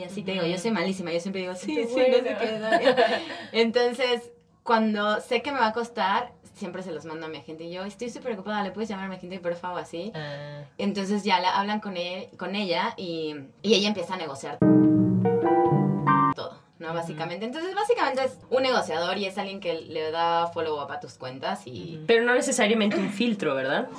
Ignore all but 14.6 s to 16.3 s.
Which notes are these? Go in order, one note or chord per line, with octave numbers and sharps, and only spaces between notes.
C3 F3 G3 D#4 A4
A#2 F#3
A#4 F#5
E4 F4 B4 G5 B5
D3 G3
C#4 A#5 C6 D6 G6